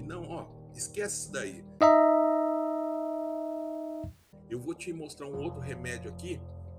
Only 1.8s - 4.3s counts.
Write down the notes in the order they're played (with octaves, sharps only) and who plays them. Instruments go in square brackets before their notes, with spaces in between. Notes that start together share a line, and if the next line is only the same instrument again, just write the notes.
[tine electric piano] D#4 D#5 E5 A#5